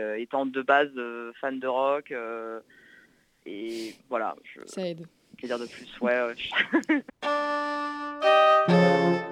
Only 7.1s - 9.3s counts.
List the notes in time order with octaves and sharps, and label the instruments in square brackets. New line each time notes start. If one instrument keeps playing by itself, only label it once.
[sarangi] D4
[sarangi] G4 [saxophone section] D#5
[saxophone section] C#3 [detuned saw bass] F3 [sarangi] A4